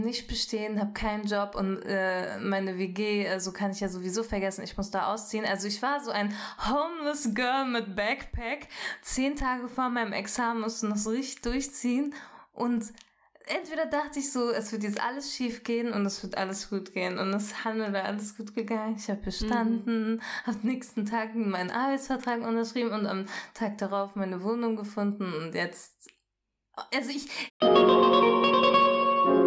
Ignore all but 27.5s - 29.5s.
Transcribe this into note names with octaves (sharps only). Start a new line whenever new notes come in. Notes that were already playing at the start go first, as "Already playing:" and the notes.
F#3 A#3 F4 G#4 D#5
C#5
C5
C5
C#5
A#4
C#5
C5
C#5
C#5
F#3 C#4 F4 G#4 C5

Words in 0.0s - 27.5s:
nicht bestehen, habe keinen Job und äh, meine WG, also kann ich ja sowieso vergessen, ich muss da ausziehen. Also ich war so ein homeless Girl mit Backpack. Zehn Tage vor meinem Examen musste noch so richtig durchziehen. Und entweder dachte ich so, es wird jetzt alles schief gehen und es wird alles gut gehen. Und es hat mir da alles gut gegangen. Ich habe bestanden, mhm. habe nächsten Tag meinen Arbeitsvertrag unterschrieben und am Tag darauf meine Wohnung gefunden und jetzt also ich,